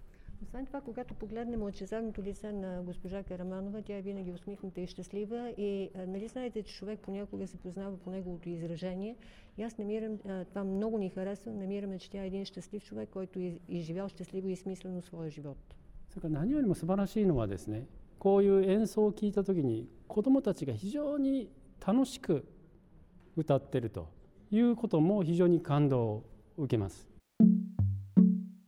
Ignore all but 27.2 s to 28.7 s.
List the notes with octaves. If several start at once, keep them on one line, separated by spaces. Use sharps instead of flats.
F#3 A3
G2
F#3 A3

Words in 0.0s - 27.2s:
Освен това, когато погледнем лъчезарното лице на госпожа Караманова, тя е винаги усмихната и щастлива и нали знаете, че човек понякога се познава по неговото изражение и аз намирам, това много ни харесва, намираме, че тя е един щастлив човек, който е изживял щастливо и смислено своя живот. それから何よりも素晴らしいのはですねこういう演奏を聞いた時に子どもたちが非常に楽しく歌ってるということも非常に感動を受けます。